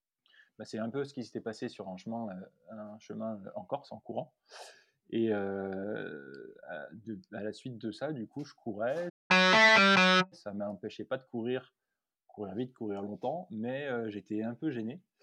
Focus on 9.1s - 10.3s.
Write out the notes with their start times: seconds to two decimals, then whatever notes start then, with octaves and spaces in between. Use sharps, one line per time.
9.31 F#3
9.53 A3
9.76 G3
9.97 F#3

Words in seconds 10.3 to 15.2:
Ça m'empêchait pas de courir, courir vite, courir longtemps, mais euh, j'étais un peu gêné.